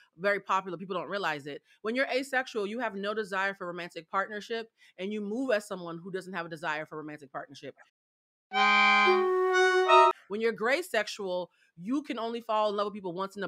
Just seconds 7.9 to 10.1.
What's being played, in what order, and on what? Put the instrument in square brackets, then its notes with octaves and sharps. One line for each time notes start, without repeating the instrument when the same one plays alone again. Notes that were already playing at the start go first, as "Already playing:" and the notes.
[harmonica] G#3 G5
[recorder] F#4
[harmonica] F#5
D#5 E5 A#5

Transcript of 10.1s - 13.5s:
When you're gray sexual, you can only fall in love with people once in a